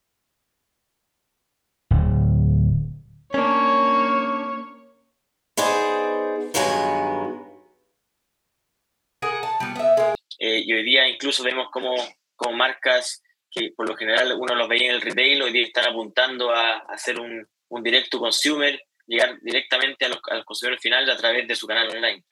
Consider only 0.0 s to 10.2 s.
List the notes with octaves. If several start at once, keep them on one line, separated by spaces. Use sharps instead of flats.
D1
A#3 C#4 D4 C#5
B3 D#4 G#4 C5 D5
G2 D#3 F#3 G#3 B3 G#5
G#4 A#4 F#5
A5
G3 B3
B3 E5
G#3 A#3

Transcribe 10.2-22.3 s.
eh, y hoy día incluso vemos como, como marcas que por lo general uno los veía en el retail, hoy día están apuntando a, hacer un, un direct to consumer llegar directamente a los, al consumidor final a través de su canal online.